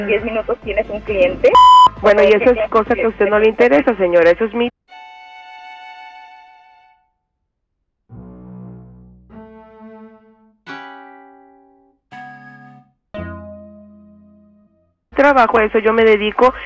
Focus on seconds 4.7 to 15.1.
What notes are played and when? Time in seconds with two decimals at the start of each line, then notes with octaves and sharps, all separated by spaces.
4.88 F#5 A5
8.11 B1
9.32 A3
10.67 C#4 G4 B4 E5 F#5
12.12 C#3 G#3 B3 F#5 B5 G#6
13.14 F2 G#3 E4 D#5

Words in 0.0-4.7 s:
en 10 minutos tienes un cliente. Bueno, y ¿Qué eso es cosa que a usted no le interesa, señora. Eso es mi